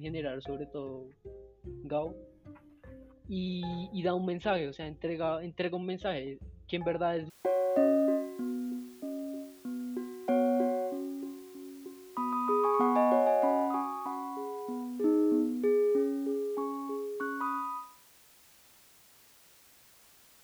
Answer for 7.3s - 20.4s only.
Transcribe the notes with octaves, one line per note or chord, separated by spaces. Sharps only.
F#4 C#5 F#5
C#4 D#5
F#4
B3
F#4
C#4 D#5
F#4
B3
F#4
B3 C#5 F#5
F#4
C#4
F#4
C#4
F#4
B3 B5 D#6
B5 D#6
G#4 B5 D#6
G#5 C#6
C#6
B3 F#5 B5
D#5 G#5
F#4 C#5 F#5
D#5 G#5
C#4 F#5 B5
D#6
F#4 G#5 C#6
C#6
C#4 F#5 B5
G#4
B3
D#4 G#4
B3
G#4
C#4
G#4
C#4 G#5 C#6
G#4
C#4 C#6 F#6
B5 D#6